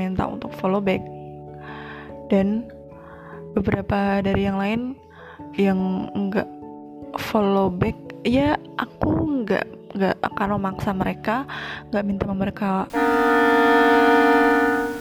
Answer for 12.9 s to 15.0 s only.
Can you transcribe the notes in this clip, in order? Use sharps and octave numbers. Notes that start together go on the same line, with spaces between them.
A#3 B3 C#4 D4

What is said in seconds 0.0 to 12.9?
minta untuk follow back. Dan beberapa dari yang lain yang nggak follow back ya aku nggak nggak akan memaksa mereka nggak minta mereka